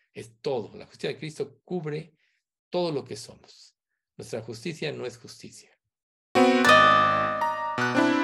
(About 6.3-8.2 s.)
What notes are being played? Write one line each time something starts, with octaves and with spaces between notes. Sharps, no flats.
B3 C4 F#4
G#1 D5 D#5 F#6
A#5
B2 F#6
C4 D4 E4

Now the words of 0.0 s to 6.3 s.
Es todo. La justicia de Cristo cubre todo lo que somos. Nuestra justicia no es justicia.